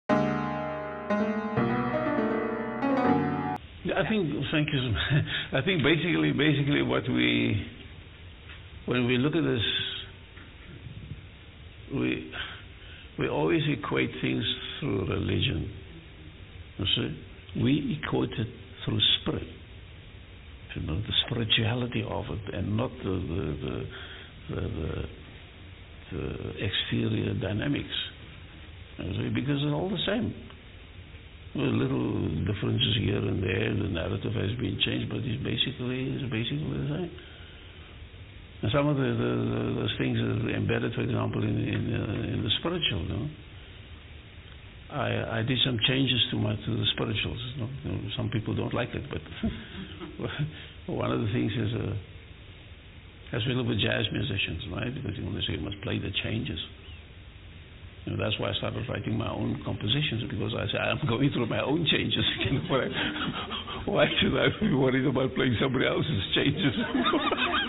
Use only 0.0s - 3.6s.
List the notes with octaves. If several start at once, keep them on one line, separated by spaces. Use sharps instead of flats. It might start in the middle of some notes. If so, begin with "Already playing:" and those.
D#2 D3 G#3
G#3
A3
C2 A#2 A#3
B3
D#4
D4
A3
A3
C#4
C4
B3
F#2 D3 A#3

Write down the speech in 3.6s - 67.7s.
I think, thank you. I think basically, basically what we when we look at this, we, we always equate things through religion. You see? We equate it through spirit. You know, the spirituality of it and not the, the, the, the, the exterior dynamics. Because it's all the same. Well, little differences here and there, the narrative has been changed, but it's basically, it's basically the same. And some of the, the, those things are embedded, for example, in, in, uh, in the spiritual. I, I did some changes to my to the spirituals. You know? Some people don't like it, but one of the things is uh, has to do with jazz musicians, right? Because you want to say you must play the changes. You know, that's why I started writing my own compositions because I said I'm going through my own changes. why should I be worried about playing somebody else's changes?